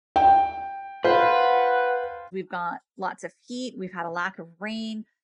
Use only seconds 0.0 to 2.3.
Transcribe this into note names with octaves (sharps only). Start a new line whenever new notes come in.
G5
F4 B4 C5 F#5